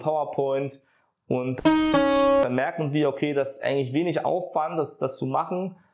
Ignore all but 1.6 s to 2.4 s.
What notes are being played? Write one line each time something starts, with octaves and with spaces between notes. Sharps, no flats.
D#4
C#4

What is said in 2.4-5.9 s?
dann merken die, okay, das ist eigentlich wenig Aufwand, das, das zu machen,